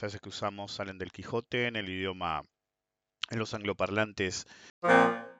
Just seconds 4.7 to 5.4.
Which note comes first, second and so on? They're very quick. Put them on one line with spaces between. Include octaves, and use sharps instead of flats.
F3 A#2 C4